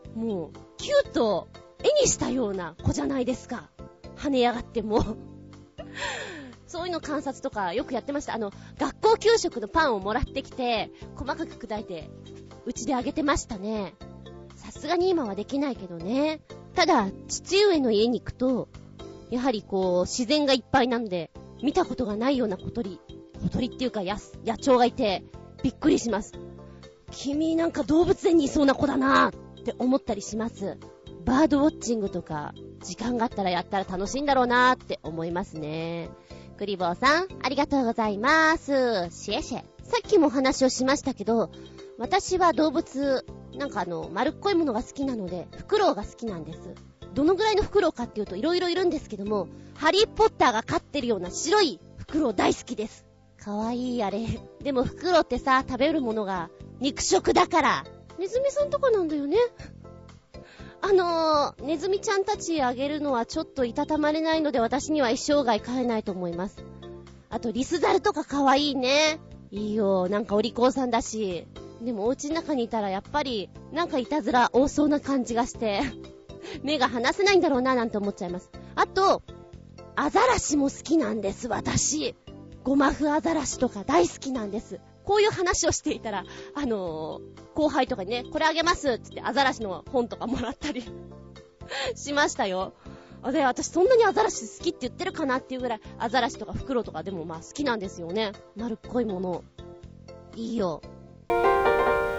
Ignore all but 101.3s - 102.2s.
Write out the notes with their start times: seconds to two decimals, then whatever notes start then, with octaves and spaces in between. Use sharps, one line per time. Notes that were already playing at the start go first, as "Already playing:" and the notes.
Already playing: F4 A#4
101.44 G4 C5
101.65 A#4 D5
101.79 C5
101.86 A#4 D5